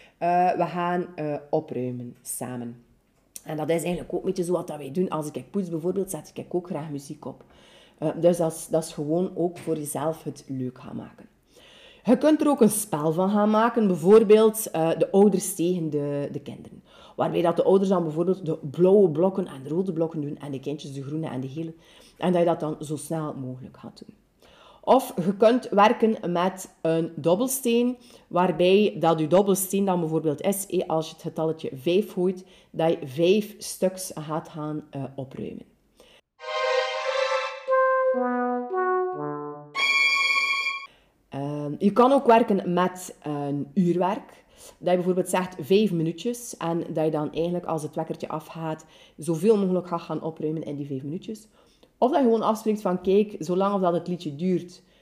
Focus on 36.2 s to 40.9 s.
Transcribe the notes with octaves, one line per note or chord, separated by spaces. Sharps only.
B4 C5 D#5 G5 A#5 C6
C5 C#5 A5 D6 E6 B6
C5
B3
F#4
D3
C#6 D7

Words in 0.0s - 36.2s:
Uh, we gaan opruimen samen. En dat is eigenlijk ook een beetje zo wat wij doen. Als ik poets bijvoorbeeld, zet ik ook graag muziek op. Uh, dus dat is, dat is gewoon ook voor jezelf het leuk gaan maken. Je kunt er ook een spel van gaan maken, bijvoorbeeld uh, de ouders tegen de, de kinderen. Waarbij dat de ouders dan bijvoorbeeld de blauwe blokken en de rode blokken doen en de kindjes de groene en de gele. En dat je dat dan zo snel mogelijk gaat doen. Of je kunt werken met een dobbelsteen, waarbij dat je dobbelsteen dan bijvoorbeeld is, eh, als je het getalletje 5 gooit, dat je 5 stuks gaat gaan opruimen.